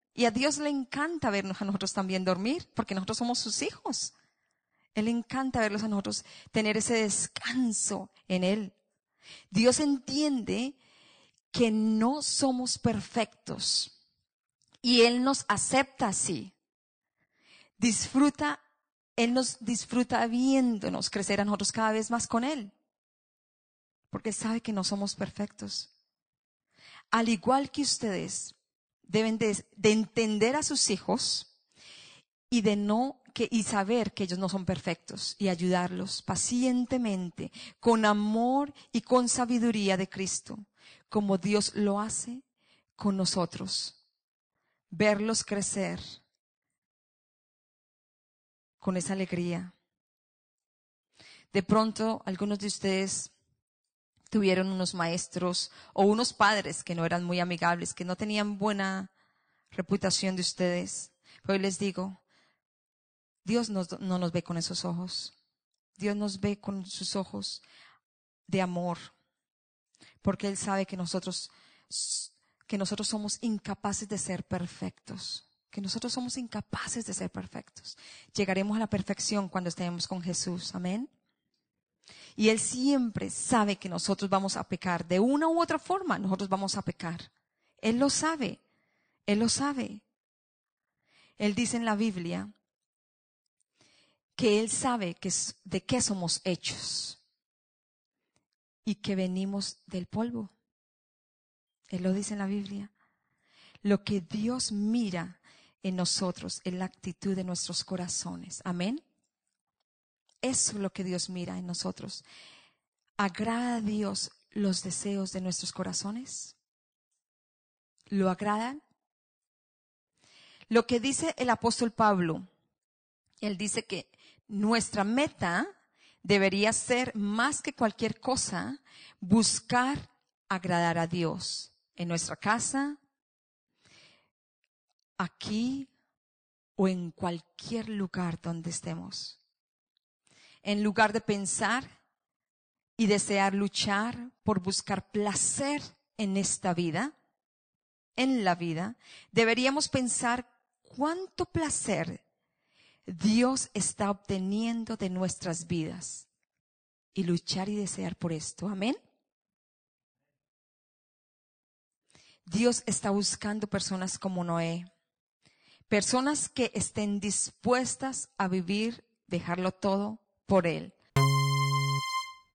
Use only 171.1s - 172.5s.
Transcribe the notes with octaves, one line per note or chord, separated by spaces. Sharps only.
C#3 C6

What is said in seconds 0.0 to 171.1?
Y a Dios le encanta vernos a nosotros también dormir, porque nosotros somos sus hijos. Él encanta verlos a nosotros tener ese descanso en Él. Dios entiende que no somos perfectos y Él nos acepta así. Disfruta, Él nos disfruta viéndonos crecer a nosotros cada vez más con Él. Porque sabe que no somos perfectos. Al igual que ustedes deben de, de entender a sus hijos y de no que y saber que ellos no son perfectos y ayudarlos pacientemente con amor y con sabiduría de Cristo, como Dios lo hace con nosotros. Verlos crecer con esa alegría. De pronto, algunos de ustedes tuvieron unos maestros o unos padres que no eran muy amigables, que no tenían buena reputación de ustedes. Pero hoy les digo, Dios no nos ve con esos ojos. Dios nos ve con sus ojos de amor. Porque Él sabe que nosotros, que nosotros somos incapaces de ser perfectos. Que nosotros somos incapaces de ser perfectos. Llegaremos a la perfección cuando estemos con Jesús. Amén. Y Él siempre sabe que nosotros vamos a pecar. De una u otra forma, nosotros vamos a pecar. Él lo sabe. Él lo sabe. Él dice en la Biblia que Él sabe que de qué somos hechos y que venimos del polvo. Él lo dice en la Biblia. Lo que Dios mira en nosotros es la actitud de nuestros corazones. Amén. Eso es lo que Dios mira en nosotros. ¿Agrada a Dios los deseos de nuestros corazones? ¿Lo agradan? Lo que dice el apóstol Pablo, él dice que nuestra meta debería ser más que cualquier cosa buscar agradar a Dios en nuestra casa, aquí o en cualquier lugar donde estemos en lugar de pensar y desear luchar por buscar placer en esta vida, en la vida, deberíamos pensar cuánto placer Dios está obteniendo de nuestras vidas y luchar y desear por esto. Amén. Dios está buscando personas como Noé, personas que estén dispuestas a vivir, dejarlo todo por Él.